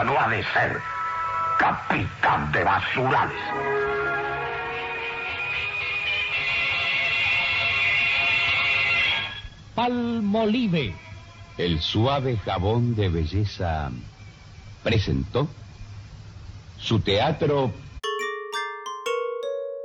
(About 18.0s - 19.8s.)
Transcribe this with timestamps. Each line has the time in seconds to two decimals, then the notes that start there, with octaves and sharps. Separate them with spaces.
18.04 G#4 A4 C#6 A6
18.19 D6 A#6 D7
18.53 A#5 D6 G6 A6 C7
18.86 C6
19.06 A#4 B4 C#6 C#7 E7 F7
19.43 C#5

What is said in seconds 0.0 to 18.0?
no ha de ser capitán de basurales. Palmolive, el suave jabón de belleza, presentó su teatro